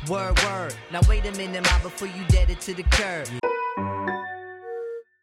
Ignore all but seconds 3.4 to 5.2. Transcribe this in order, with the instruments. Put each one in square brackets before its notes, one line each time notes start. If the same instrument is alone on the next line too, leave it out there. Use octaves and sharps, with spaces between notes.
[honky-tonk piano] A#4 B4 D#7 [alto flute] B5
[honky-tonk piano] G2
F#4 A6
[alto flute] A#4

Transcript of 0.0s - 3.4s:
Word, word. Now wait a minute, ma, before you dead it to the curb.